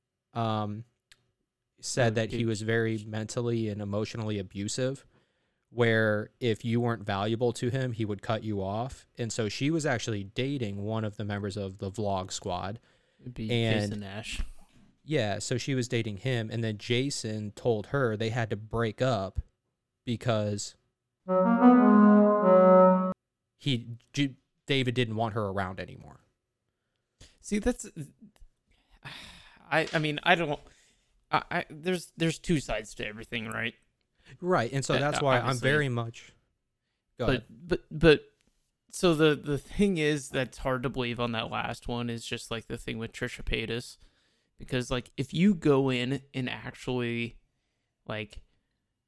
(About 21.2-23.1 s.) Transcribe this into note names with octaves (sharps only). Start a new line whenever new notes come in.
F#3
A#3
B3
G#3
F#3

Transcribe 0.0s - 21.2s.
Um, said that he was very mentally and emotionally abusive where if you weren't valuable to him, he would cut you off. And so she was actually dating one of the members of the vlog squad. It'd be and- Jason Nash. Yeah, so she was dating him and then Jason told her they had to break up because